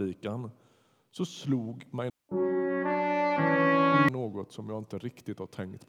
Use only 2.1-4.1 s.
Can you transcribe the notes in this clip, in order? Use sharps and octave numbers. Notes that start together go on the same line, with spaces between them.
F#3 C#4
D4
E3 C#4
D3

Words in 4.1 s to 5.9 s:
något som jag inte riktigt har tänkt